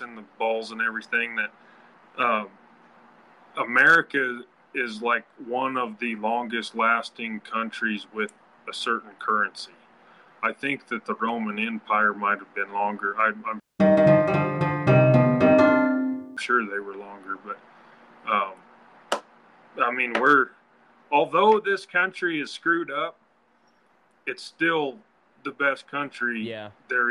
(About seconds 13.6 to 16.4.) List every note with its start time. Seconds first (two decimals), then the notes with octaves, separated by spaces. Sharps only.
13.80 D#3 G3
13.97 D#3
14.06 D3 F3
14.28 G3
14.34 D3 F3
14.60 D3 F3
14.87 C3 D#3 G3
15.14 F3 B3
15.40 D#3 G3 C4
15.58 D4 F4
15.68 C4